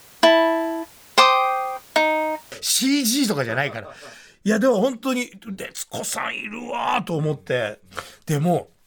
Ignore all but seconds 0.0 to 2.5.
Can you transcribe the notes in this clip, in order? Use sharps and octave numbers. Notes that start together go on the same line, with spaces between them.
E4 A5
C5 G5 D6 D#6
D#4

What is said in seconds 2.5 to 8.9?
CG とかじゃないから。いや、でも本当に、徹子さんいるわーと思って。でも、